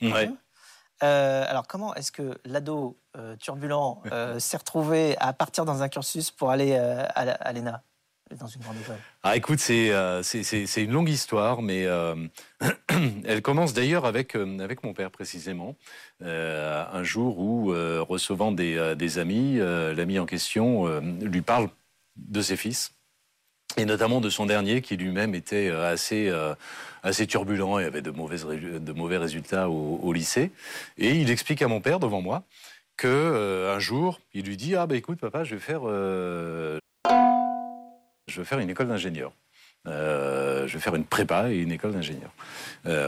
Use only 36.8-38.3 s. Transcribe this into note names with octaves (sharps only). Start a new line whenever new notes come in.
B3 F4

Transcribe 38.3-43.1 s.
je vais faire une école d'ingénieur. Euh, je vais faire une prépa et une école d'ingénieur.